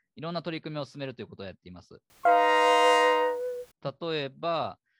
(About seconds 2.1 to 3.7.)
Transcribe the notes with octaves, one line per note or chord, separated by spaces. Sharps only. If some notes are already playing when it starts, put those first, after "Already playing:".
D#4 B4 F5 A#5 C6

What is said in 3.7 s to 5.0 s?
例えば、